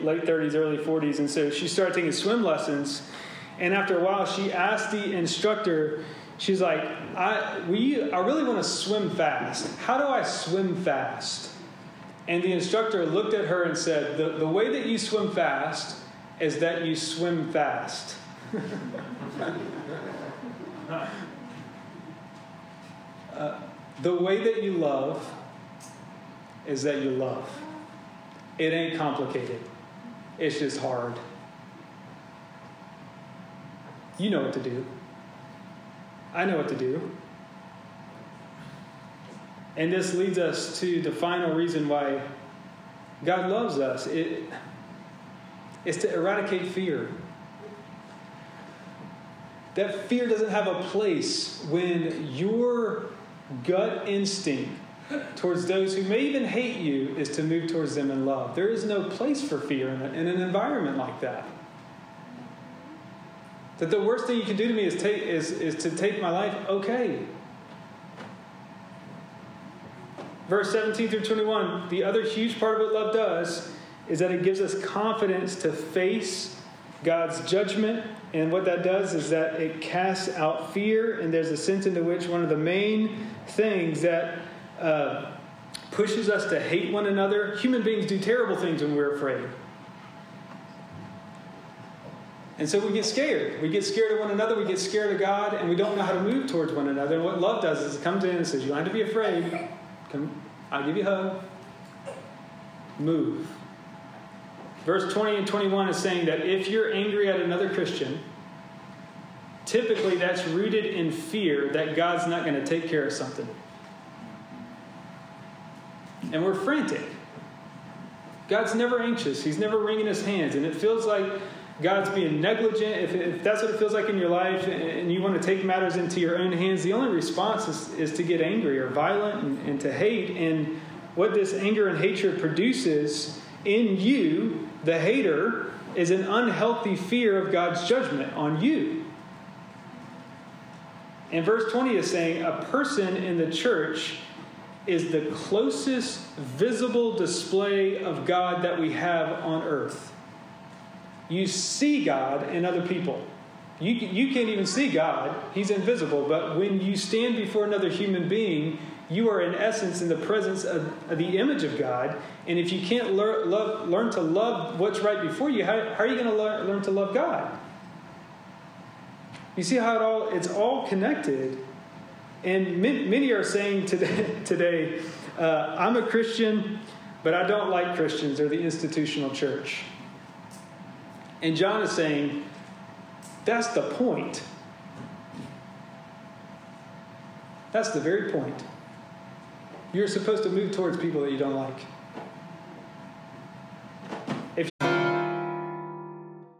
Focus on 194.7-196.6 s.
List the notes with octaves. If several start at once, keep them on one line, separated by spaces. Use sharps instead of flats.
D#3 G3 C#4 E4 F4 B4